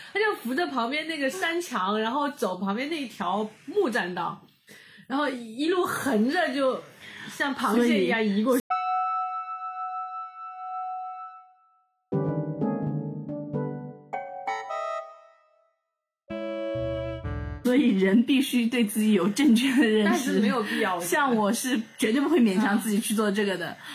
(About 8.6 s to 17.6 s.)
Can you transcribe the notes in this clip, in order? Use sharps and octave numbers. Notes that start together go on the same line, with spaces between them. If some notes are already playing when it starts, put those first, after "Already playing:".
F#5 E6
D3 E3 G3 C#4 G4 B4
D#3 D4 B4
G#3 A#3 C4 C#4 G#4 A4
D3 D#3
D4
D3 G3 B3 A4 B4
C#5 F#5 G5
A4 G5 A#5 B5
D#5 E5
G#3 E4 C#5
D1 B2
B1 E2 G#2 D3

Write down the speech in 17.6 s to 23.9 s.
所以人必须对自己有正确的认识，但是没有必要像我是绝对不会勉强自己去做这个的。